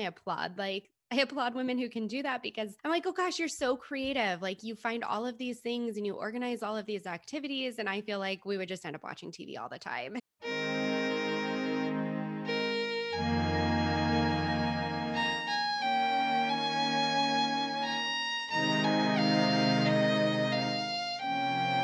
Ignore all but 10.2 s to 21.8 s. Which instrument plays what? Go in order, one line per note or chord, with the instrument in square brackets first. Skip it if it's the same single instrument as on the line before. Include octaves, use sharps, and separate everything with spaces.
[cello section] D#3 G#3 C4 D#4 [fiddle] A#4
[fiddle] A#4
[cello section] F2 D#3 A#3 D#4 [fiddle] G#5
[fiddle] A#5
G#5
[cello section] D#3 A#3 C#4 [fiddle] G5
[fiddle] G#5
A#5
[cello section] C3 D#3 G#3 D#4 [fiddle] A#5
[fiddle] G#5
F5
D#5
F5
[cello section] C3 F3 A#3 C#4 [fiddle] G5